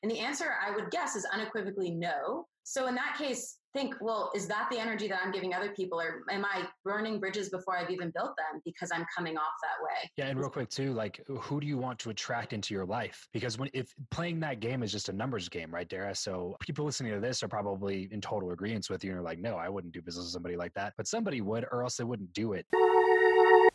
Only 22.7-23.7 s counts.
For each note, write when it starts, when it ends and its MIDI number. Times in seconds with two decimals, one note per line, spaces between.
22.73 23.68 66
22.73 23.68 69
22.73 23.68 82